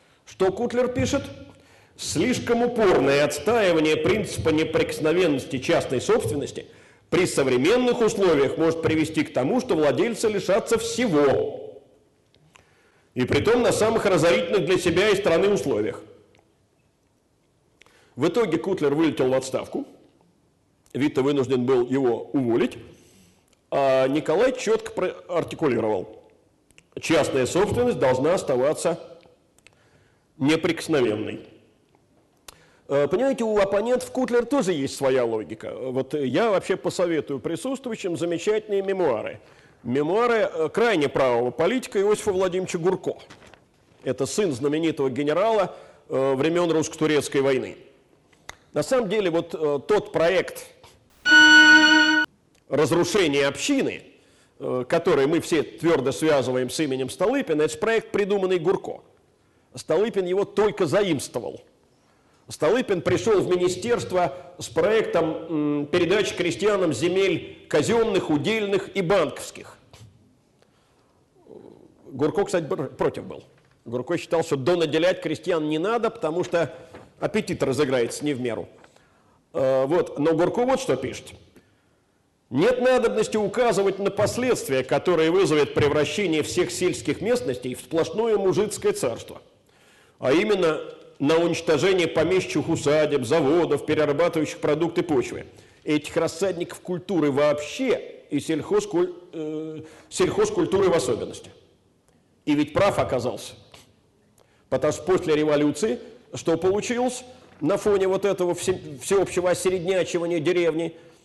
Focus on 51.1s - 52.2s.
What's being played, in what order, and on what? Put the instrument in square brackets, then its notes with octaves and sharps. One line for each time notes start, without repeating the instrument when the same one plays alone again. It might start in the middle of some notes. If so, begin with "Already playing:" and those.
[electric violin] D#4 F#6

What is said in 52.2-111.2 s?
разрушения общины– который мы все твердо связываем с именем Столыпина, это проект, придуманный Гурко. Столыпин его только заимствовал. Столыпин пришел в министерство с проектом передачи крестьянам земель казенных, удельных и банковских. Гурко, кстати, против был. Гурко считал, что донаделять крестьян не надо, потому что аппетит разыграется не в меру. Э, вот. Но Гурко вот что пишет. Нет надобности указывать на последствия, которые вызовет превращение всех сельских местностей в сплошное мужицкое царство, а именно на уничтожение помещичьих усадеб, заводов, перерабатывающих продукты почвы, этих рассадников культуры вообще и сельхозкуль... э, сельхозкультуры в особенности. И ведь прав оказался. Потому что после революции что получилось на фоне вот этого всеобщего осереднячивания деревни?